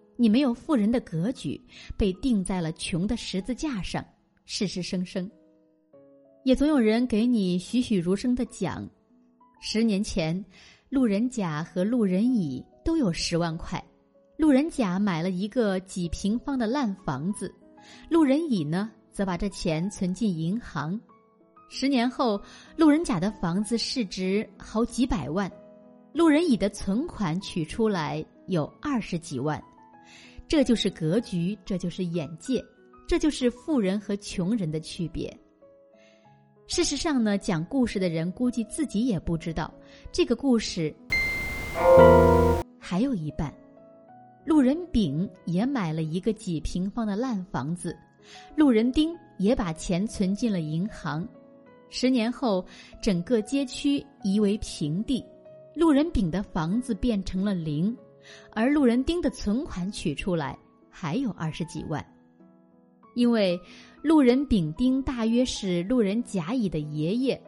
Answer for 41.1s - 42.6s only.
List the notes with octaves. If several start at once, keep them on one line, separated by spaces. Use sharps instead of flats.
C7
E3 F3 A#3
E2 A#4 B5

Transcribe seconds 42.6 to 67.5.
还有一半。路人丙也买了一个几平方的烂房子，路人丁也把钱存进了银行。十年后，整个街区夷为平地，路人丙的房子变成了零，而路人丁的存款取出来还有二十几万，因为路人丙丁大约是路人甲乙的爷爷。